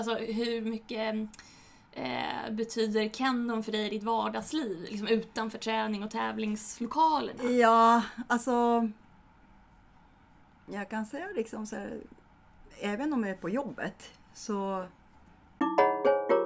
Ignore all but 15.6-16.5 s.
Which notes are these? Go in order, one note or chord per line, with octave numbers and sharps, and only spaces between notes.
D#4 E4 D6
G#4 C#5 D#5 F#5 A#5 B5
G#4 C5 C#5 G#5
F4 G4 A#4 C#5 A#5 D6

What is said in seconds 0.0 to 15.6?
Alltså hur mycket eh, betyder kendon för dig i ditt vardagsliv? Liksom utanför träning och tävlingslokalerna? Ja, alltså... Jag kan säga liksom så här, även om jag är på jobbet så